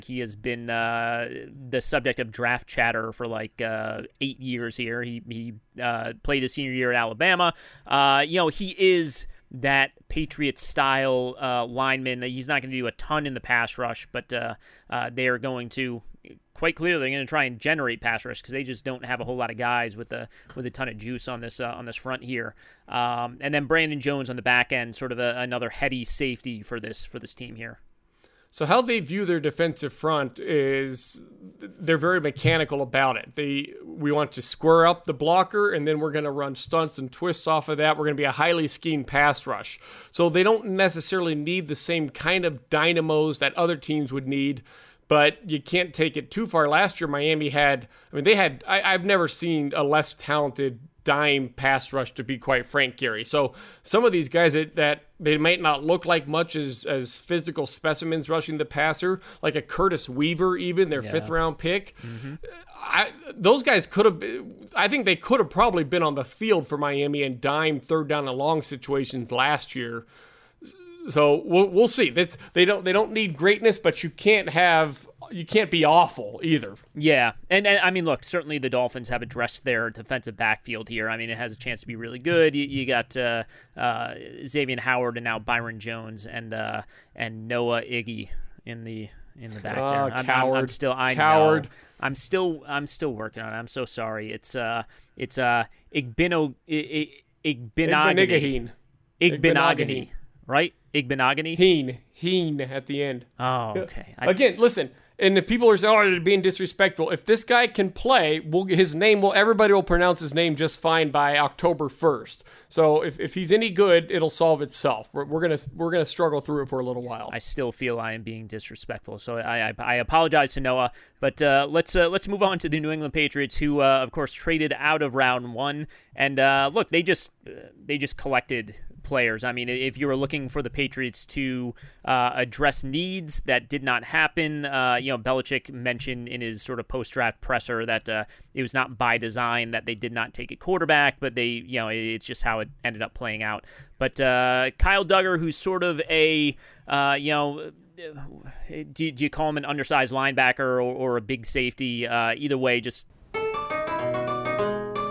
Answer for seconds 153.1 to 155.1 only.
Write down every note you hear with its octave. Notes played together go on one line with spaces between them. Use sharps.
A4
D5
D#4
E4
B2
F#4
D5
D#4
G#3
D5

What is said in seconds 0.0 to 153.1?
he has been uh, the subject of draft chatter for like uh, eight years here. He he uh, played his senior year at Alabama. Uh, you know, he is that Patriot style lineman. He's not going to do a ton in the pass rush, but they are going to quite clearly they're going to try and generate pass rush because they just don't have a whole lot of guys with a with a ton of juice on this uh, on this front here. Um, and then Brandon Jones on the back end, sort of a, another heady safety for this for this team here. So how they view their defensive front is they're very mechanical about it. They we want to square up the blocker and then we're going to run stunts and twists off of that. We're going to be a highly schemed pass rush. So they don't necessarily need the same kind of dynamos that other teams would need but you can't take it too far. Last year, Miami had, I mean, they had, I, have never seen a less talented dime pass rush, to be quite frank, Gary. So some of these guys that, that they might not look like much as, as physical specimens rushing the passer, like a Curtis Weaver, even their yeah. fifth round pick. Mm-hmm. I, those guys could have, I think they could have probably been on the field for Miami and dime third down and long situations last year so we'll, we'll see. That's they don't they don't need greatness, but you can't have you can't be awful either. Yeah, and, and I mean, look, certainly the Dolphins have addressed their defensive backfield here. I mean, it has a chance to be really good. You, you got uh, uh, Xavier Howard and now Byron Jones and uh, and Noah Iggy in the in the back there. I'm, coward. I'm, I'm, still I coward. know. I'm still I'm still working on it. I'm so sorry. It's uh it's uh Igbino Igbinogany. Igbinogany. Right? Igbinogany? Heen. Heen at the end. Oh, okay. I, Again, listen, And if people are saying, "Oh, being disrespectful," if this guy can play, we'll, his name will everybody will pronounce his name just fine by October first. So if, if he's any good, it'll solve itself. We're, we're gonna we're gonna struggle through it for a little while. I still feel I am being disrespectful, so I I, I apologize to Noah. But uh, let's uh, let's move on to the New England Patriots, who uh, of course traded out of round one, and uh, look, they just they just collected players. I mean, if you were looking for the Patriots to uh, address needs that did not happen, uh, you know, Belichick mentioned in his sort of post draft presser that uh, it was not by design that they did not take a quarterback, but they, you know, it's just how it ended up playing out. But uh, Kyle Dugger, who's sort of a, uh, you know, do, do you call him an undersized linebacker or, or a big safety? Uh, either way, just